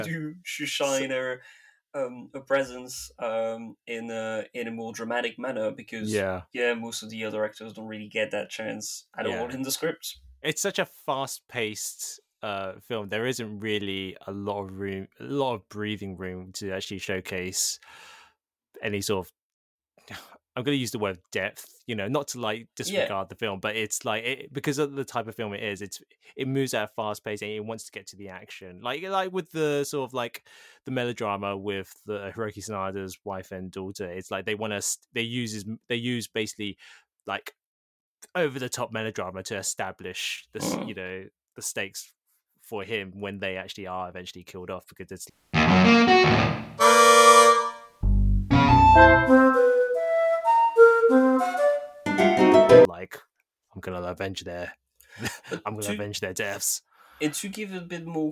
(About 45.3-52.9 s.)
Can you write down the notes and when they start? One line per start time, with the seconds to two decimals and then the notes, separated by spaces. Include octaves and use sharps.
45.54 D#2
45.68 F#2 F#3
45.85 A#3
46.08 F#4
46.24 D#2 A2
46.81 A#3 B4 D5
48.03 G1
48.51 F2 B2 C#4 F5
48.69 B1 F#2 A5
48.96 E4 C5
49.27 C4
49.54 B4
49.95 E5
50.45 A#5
50.76 A#4
51.09 C4
51.39 F#5
51.58 D5
52.06 D4
52.18 F4 G4 E5 F#5
52.37 C4 D#4 F#4
52.52 A4 E5
52.69 B2 D#3 F3 C4 G4 B4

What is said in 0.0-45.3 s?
to do to shine her um, her presence um, in a in a more dramatic manner because Yeah. yeah, most of the other actors don't really get that chance at Yeah. all in the script. it's such a fast-paced uh, film. There isn't really a lot of room, a lot of breathing room to actually showcase any sort of. I'm going to use the word depth, you know, not to like disregard the film, but it's like it, because of the type of film it is. It's it moves at a fast pace and it wants to get to the action, like like with the sort of like the melodrama with the Hiroyuki Sanada's wife and daughter. It's like they want to they uses they use basically like over the top melodrama to establish the s- Mm. you know the stakes for him when they actually are eventually killed off because it's